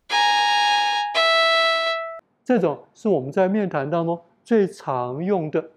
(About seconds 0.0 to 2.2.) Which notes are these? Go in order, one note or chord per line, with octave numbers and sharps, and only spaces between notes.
G#5 A#5
E5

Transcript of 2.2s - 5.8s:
这种是我们在面谈当中最常用的